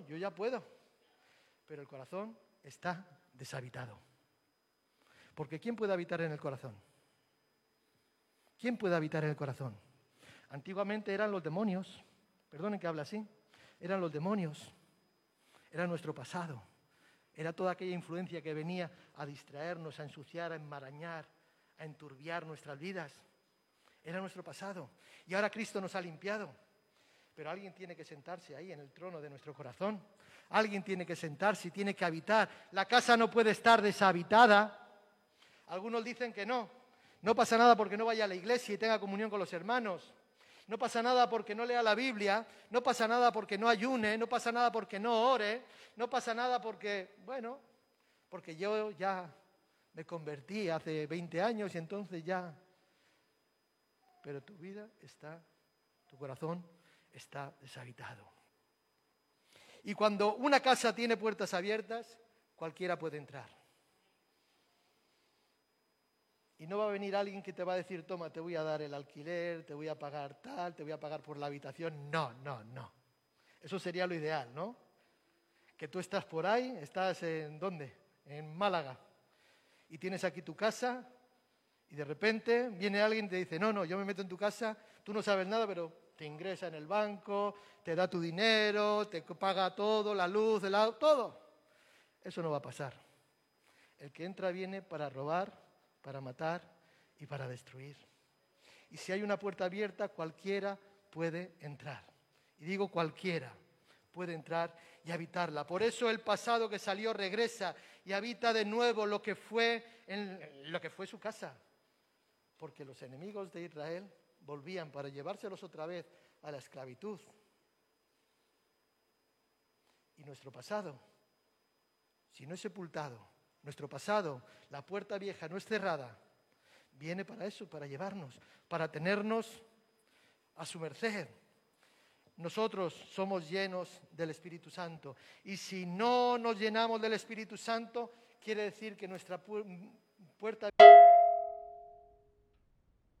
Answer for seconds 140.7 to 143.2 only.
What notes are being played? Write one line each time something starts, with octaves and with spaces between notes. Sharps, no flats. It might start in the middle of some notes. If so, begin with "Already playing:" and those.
G#4 E5 F5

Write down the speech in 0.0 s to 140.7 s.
yo ya puedo. Pero el corazón está deshabitado. Porque ¿quién puede habitar en el corazón? ¿Quién puede habitar en el corazón? Antiguamente eran los demonios, perdonen que hable así, eran los demonios, era nuestro pasado, era toda aquella influencia que venía a distraernos, a ensuciar, a enmarañar, a enturbiar nuestras vidas. Era nuestro pasado. Y ahora Cristo nos ha limpiado pero alguien tiene que sentarse ahí en el trono de nuestro corazón. Alguien tiene que sentarse y tiene que habitar. La casa no puede estar deshabitada. Algunos dicen que no. No pasa nada porque no vaya a la iglesia y tenga comunión con los hermanos. No pasa nada porque no lea la Biblia, no pasa nada porque no ayune, no pasa nada porque no ore, no pasa nada porque, bueno, porque yo ya me convertí hace 20 años y entonces ya... Pero tu vida está, tu corazón está deshabitado. Y cuando una casa tiene puertas abiertas, cualquiera puede entrar. Y no va a venir alguien que te va a decir, toma, te voy a dar el alquiler, te voy a pagar tal, te voy a pagar por la habitación. No, no, no. Eso sería lo ideal, ¿no? Que tú estás por ahí, estás en dónde? En Málaga. Y tienes aquí tu casa y de repente viene alguien y te dice, no, no, yo me meto en tu casa, tú no sabes nada, pero te ingresa en el banco, te da tu dinero, te paga todo, la luz, el agua, todo. Eso no va a pasar. El que entra viene para robar, para matar y para destruir. Y si hay una puerta abierta, cualquiera puede entrar. Y digo cualquiera puede entrar y habitarla. Por eso el pasado que salió regresa y habita de nuevo lo que fue, en, lo que fue su casa. Porque los enemigos de Israel volvían para llevárselos otra vez a la esclavitud. Y nuestro pasado, si no es sepultado, nuestro pasado, la puerta vieja no es cerrada, viene para eso, para llevarnos, para tenernos a su merced. Nosotros somos llenos del Espíritu Santo y si no nos llenamos del Espíritu Santo, quiere decir que nuestra puerta